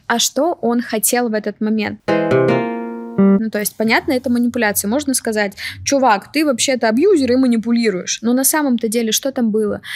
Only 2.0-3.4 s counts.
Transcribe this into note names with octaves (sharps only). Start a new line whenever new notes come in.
E3 G#3 C5
C3
A#3 F4
G3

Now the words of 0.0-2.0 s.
А что он хотел в этот момент?